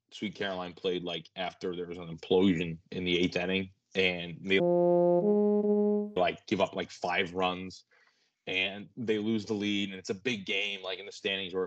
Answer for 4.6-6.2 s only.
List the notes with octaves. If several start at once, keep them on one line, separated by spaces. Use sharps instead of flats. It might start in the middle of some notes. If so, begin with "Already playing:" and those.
Already playing: F3
G#3
G#3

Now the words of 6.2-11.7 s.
like give up like five runs, and they lose the lead, and it's a big game, like in the standings, or